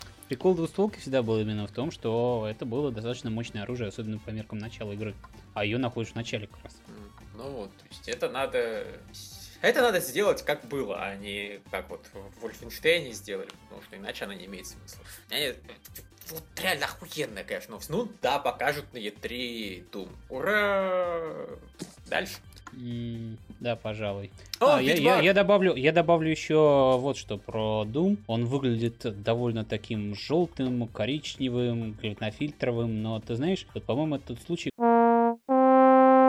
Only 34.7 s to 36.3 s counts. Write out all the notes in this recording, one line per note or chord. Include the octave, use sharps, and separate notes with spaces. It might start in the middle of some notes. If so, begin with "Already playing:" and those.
A#3
C4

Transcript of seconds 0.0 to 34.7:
Прикол двустволки всегда был именно в том, что это было достаточно мощное оружие, особенно по меркам начала игры. А ее находишь в начале как раз. Ну вот, то есть это надо... Это надо сделать как было, а не как вот в Вольфенштейне сделали, потому что иначе она не имеет смысла. Они, вот реально охуенная, конечно. Ну да, покажут на E3 Doom. Ура! Дальше да, пожалуй. О, а, я, я, я, добавлю, я добавлю еще вот что про Doom. Он выглядит довольно таким желтым, коричневым, клетнофильтровым, но ты знаешь, вот, по-моему, это тот случай,